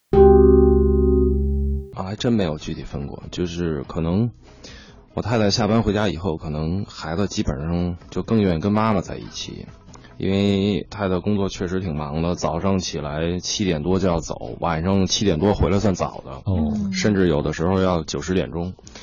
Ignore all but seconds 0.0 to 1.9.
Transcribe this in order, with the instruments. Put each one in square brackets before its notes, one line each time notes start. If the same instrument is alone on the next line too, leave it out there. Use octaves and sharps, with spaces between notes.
[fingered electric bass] C#2 [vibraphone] C4 F#4 D#6 [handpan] G4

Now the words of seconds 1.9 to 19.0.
啊，还真没有具体分过，就是可能我太太下班回家以后，可能孩子基本上就更愿意跟妈妈在一起，因为太太工作确实挺忙的，早上起来七点多就要走，晚上七点多回来算早的，哦，甚至有的时候要九十点钟，